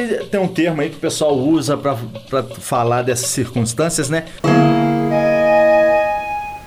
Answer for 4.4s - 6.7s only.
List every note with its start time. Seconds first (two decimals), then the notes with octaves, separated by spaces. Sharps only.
4.44 D3 F#3 A#3 B3 E4 G#4
5.11 D#5 G#5